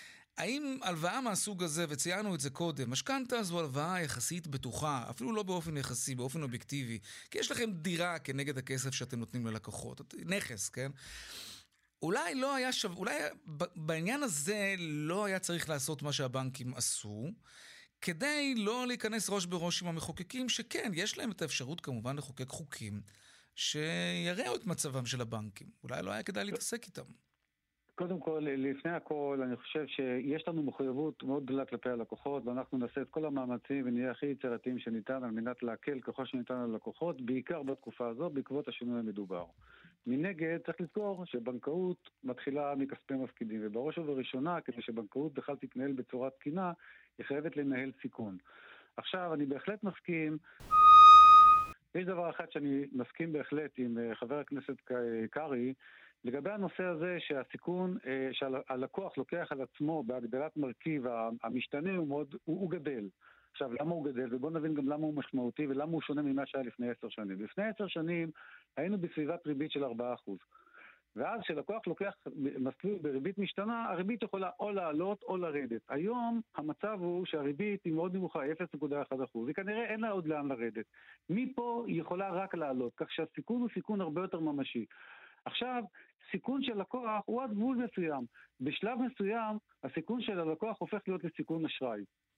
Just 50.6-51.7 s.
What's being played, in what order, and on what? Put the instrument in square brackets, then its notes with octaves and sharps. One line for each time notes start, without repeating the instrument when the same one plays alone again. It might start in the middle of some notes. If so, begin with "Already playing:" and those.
[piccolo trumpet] D#6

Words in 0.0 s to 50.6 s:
האם הלוואה מהסוג הזה, וציינו את זה קודם, משכנתה זו הלוואה יחסית בטוחה, אפילו לא באופן יחסי, באופן אובייקטיבי, כי יש לכם דירה כנגד הכסף שאתם נותנים ללקוחות, נכס, כן? אולי לא היה שווה, אולי בעניין הזה לא היה צריך לעשות מה שהבנקים עשו, כדי לא להיכנס ראש בראש עם המחוקקים, שכן, יש להם את האפשרות כמובן לחוקק חוקים שיראו את מצבם של הבנקים. אולי לא היה כדאי להתעסק איתם. קודם כל, לפני הכל, אני חושב שיש לנו מחויבות מאוד גדולה כלפי הלקוחות, ואנחנו נעשה את כל המאמצים ונהיה הכי יצירתיים שניתן על מנת להקל ככל שניתן על הלקוחות, בעיקר בתקופה הזו, בעקבות השינוי המדובר. מנגד, צריך לזכור שבנקאות מתחילה מכספי מפקידים, ובראש ובראשונה, כדי שבנקאות בכלל תתנהל בצורה תקינה, היא חייבת לנהל סיכון. עכשיו, אני בהחלט מסכים,